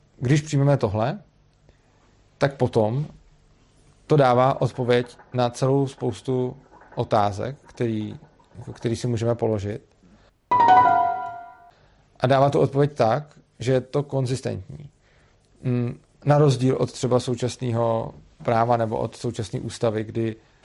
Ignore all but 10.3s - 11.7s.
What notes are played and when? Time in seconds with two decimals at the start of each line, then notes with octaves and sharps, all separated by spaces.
10.51 B5
10.60 A#5
10.68 F#5
10.77 B5
10.85 F5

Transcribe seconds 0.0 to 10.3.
když přijmeme tohle, tak potom to dává odpověď na celou spoustu otázek, který, který si můžeme položit.